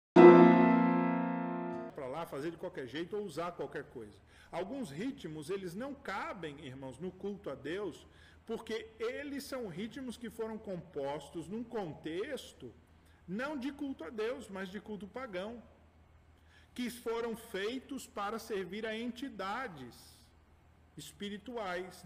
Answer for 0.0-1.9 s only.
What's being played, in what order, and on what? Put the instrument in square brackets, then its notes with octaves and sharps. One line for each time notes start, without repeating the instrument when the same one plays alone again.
[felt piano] F3 A#3 C4 F4 B4 E5